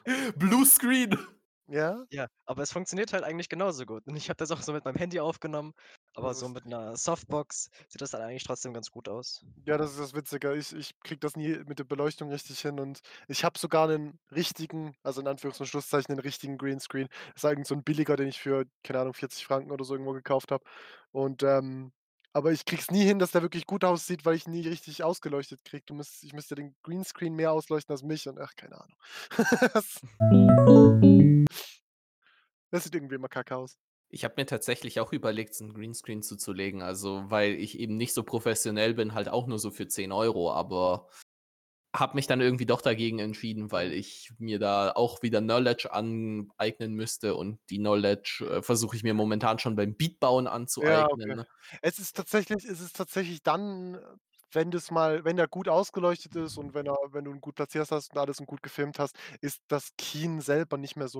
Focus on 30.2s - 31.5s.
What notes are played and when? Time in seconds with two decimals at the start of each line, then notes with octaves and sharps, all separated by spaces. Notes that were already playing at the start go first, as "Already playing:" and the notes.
Already playing: A2 E5
30.31 G3 B3
30.49 B2 E5
30.58 C#5
30.67 A3 C#4 B4
30.76 A4
30.84 A2
31.02 G3 C#4
31.20 D3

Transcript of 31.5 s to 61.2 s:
Das sieht irgendwie immer kacke aus. Ich habe mir tatsächlich auch überlegt, so 'n Greenscreen zuzulegen, also, weil ich eben nicht so professionell bin, halt auch nur so für 10 €, aber habe mich dann irgendwie doch dagegen entschieden, weil ich mir da auch wieder Knowledge aneignen müsste und die Knowledge, äh, versuche ich mir momentan schon beim Beatbauen Ja, anzueignen, okay. ne? Es ist tatsächlich es ist tatsächlich dann, wenn das mal wenn der gut ausgeleuchtet ist und wenn er wenn du ihn gut platziert hast und alles und gut gefilmt hast, ist das Keen selber nicht mehr so